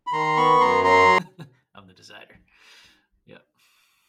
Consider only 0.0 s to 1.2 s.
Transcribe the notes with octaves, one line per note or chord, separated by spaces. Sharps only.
B5
D#3 A#5 C6
B3 B5 C#6
F#2 A#5 C6
F#3 A#5 C6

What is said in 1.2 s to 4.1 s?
I'm the decider. Yeah,